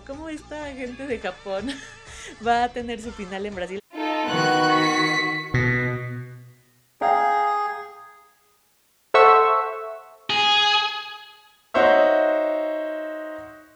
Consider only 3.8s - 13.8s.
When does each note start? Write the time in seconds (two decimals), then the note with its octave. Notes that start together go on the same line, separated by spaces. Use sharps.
3.96 D#4 F4 A4
4.28 D#3 B3 F#4 F#6
4.73 B6 C#7
5.54 B2
7.01 G#4 F5 G5 A#5
9.14 A4 C5 E5 F#5 C#6 E6
10.30 G#4
11.74 D#4 F#4 C5 C#5 E5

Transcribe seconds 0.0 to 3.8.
¿Cómo esta gente de Japón va a tener su final en Brasil?